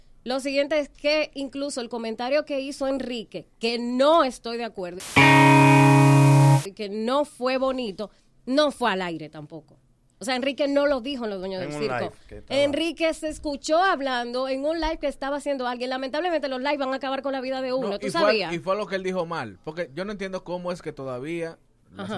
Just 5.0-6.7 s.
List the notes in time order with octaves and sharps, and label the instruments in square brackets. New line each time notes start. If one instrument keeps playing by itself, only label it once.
[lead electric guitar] C#3 D#4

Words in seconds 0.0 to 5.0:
Lo siguiente es que incluso el comentario que hizo Enrique, que no estoy de acuerdo